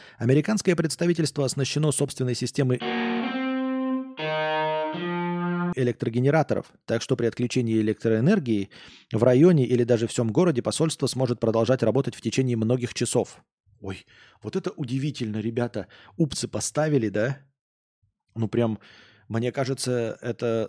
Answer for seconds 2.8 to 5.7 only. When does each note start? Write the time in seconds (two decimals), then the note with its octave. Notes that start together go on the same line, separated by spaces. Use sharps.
2.82 A#3 F#4
3.23 C4
4.19 D#4 A#4
4.94 F3